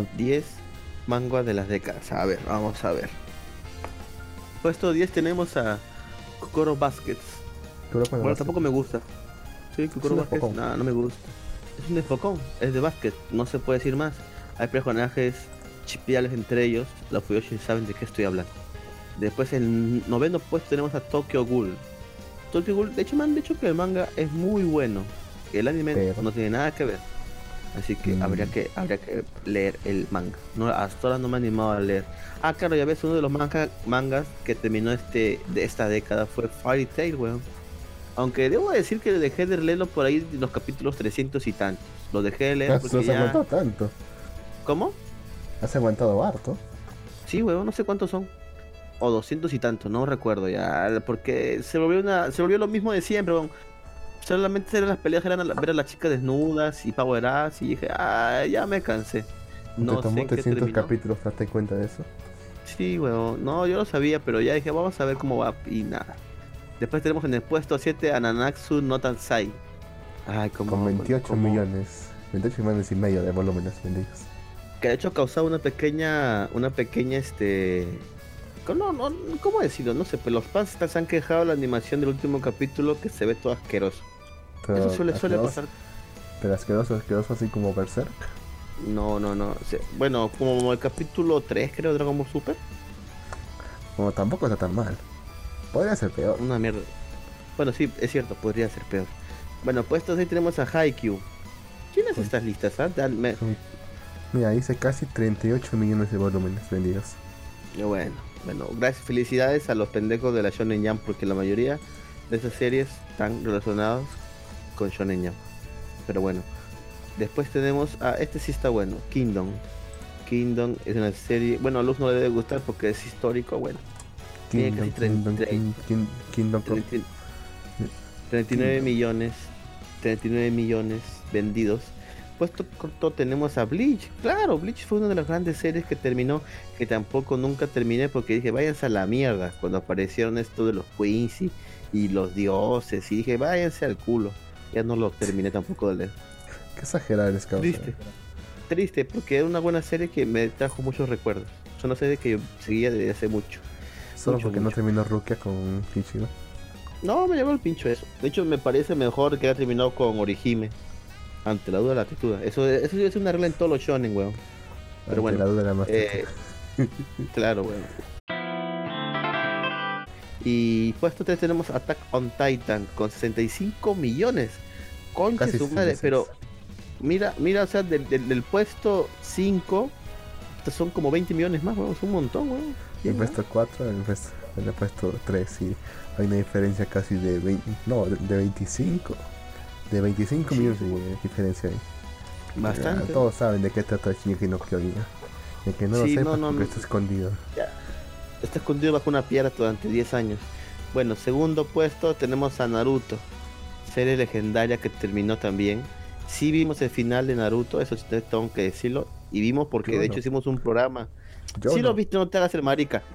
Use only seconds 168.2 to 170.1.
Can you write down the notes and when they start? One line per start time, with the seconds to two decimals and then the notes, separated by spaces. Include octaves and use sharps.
168.30 F3 B3 E4
168.86 D3 A3 C4
169.14 E4 G4
169.24 F4 A4
169.33 E4 G4
169.43 D3 G3 C4
169.63 C5
169.71 G4 B4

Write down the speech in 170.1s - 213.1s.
Y puesto 3 tenemos Attack on Titan con 65 millones. Concha su madre, pero mira, mira, o sea, del, del, puesto 5 son como 20 millones más, weón, es un montón, weón. El puesto 4, el puesto, el puesto 3, sí. Hay una diferencia casi de 20, no, de 25. De 25 millones de diferencia ahí. Bastante. todos saben de qué trata Shingeki no Kyojin. De que no lo sepa no, porque está escondido. Ya. Está escondido bajo una piedra durante 10 años. Bueno, segundo puesto tenemos a Naruto serie legendaria que terminó también. Sí vimos el final de Naruto, eso sí tengo que decirlo. Y vimos porque de hecho hicimos un programa. Si lo viste, no te hagas el marica.